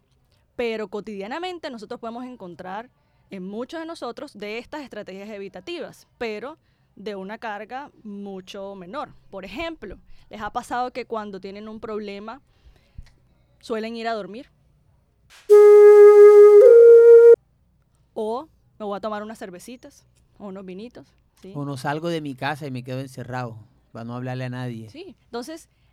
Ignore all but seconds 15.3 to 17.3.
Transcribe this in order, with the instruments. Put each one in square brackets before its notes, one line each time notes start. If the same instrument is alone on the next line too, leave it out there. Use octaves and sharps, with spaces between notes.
[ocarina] G#4
C5
A#4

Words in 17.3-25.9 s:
o me voy a tomar unas cervecitas o unos vinitos. ¿sí? O no salgo de mi casa y me quedo encerrado para no hablarle a nadie. Sí, entonces